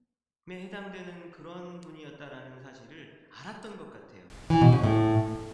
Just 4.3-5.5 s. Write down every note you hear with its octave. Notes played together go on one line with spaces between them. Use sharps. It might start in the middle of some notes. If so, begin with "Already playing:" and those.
E3
B2
C#3
A2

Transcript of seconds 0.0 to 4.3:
해당되는 그런 분이었다라는 사실을 알았던 것 같아요.